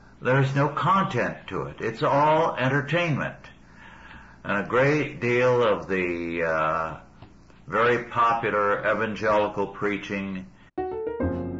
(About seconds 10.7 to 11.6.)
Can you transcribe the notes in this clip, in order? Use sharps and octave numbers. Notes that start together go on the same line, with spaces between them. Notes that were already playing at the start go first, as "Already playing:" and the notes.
F#4
A4
A#4
F#1 F#2 C#3 F3 C4 C5